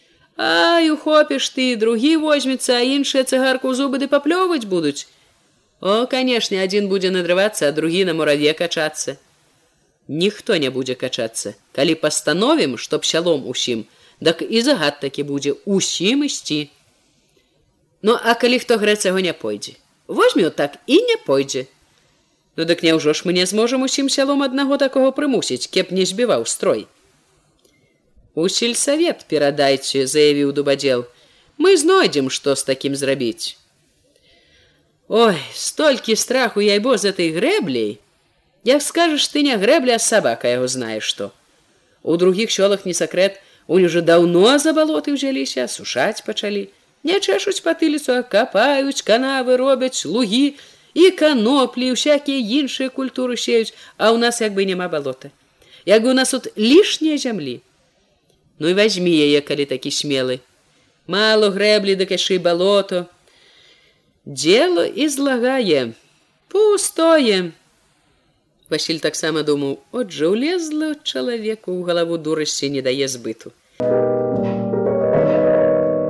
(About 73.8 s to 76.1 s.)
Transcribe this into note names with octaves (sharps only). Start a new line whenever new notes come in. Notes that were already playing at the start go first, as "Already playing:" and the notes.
Already playing: B2 G#3 D#4 B4 D#5
G4 A#4
A#2 G3 C#4
G4 A#4
A#4 C#5
B4 D#5
D#3 G3 B3 D#4 C#5 E5
B4 D#5
C#5 E5
B4 D#5
A#4 C#5